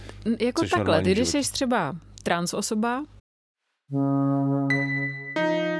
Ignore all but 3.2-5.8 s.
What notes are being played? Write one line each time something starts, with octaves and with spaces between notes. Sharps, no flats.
C#3
B6
F3 D#4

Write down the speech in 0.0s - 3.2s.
Jako Což takhle, ty, když jsi třeba trans osoba,